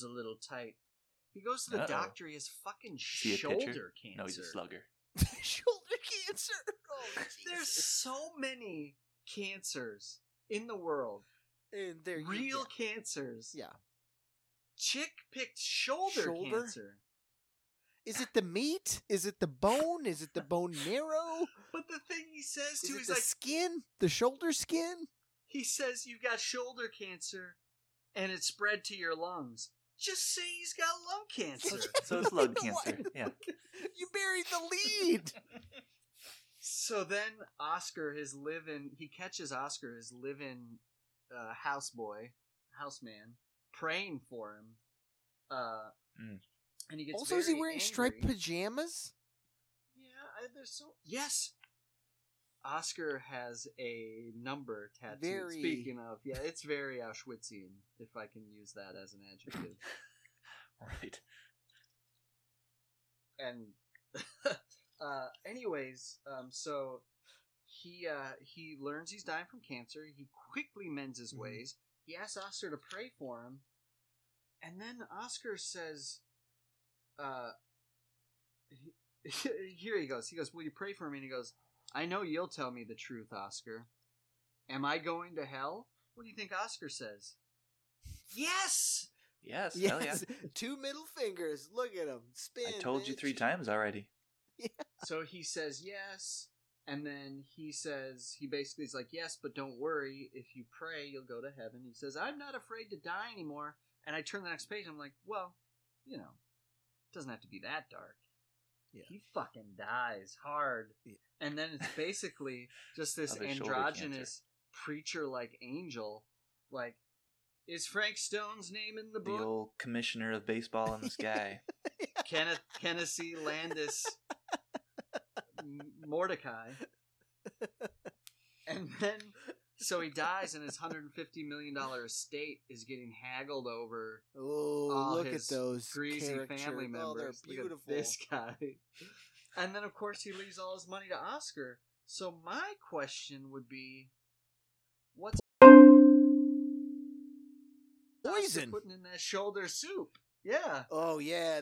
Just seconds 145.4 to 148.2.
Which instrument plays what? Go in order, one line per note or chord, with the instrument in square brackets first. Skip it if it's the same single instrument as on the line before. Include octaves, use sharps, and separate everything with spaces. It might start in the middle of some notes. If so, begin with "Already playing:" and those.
[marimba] C4 D4 [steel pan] C5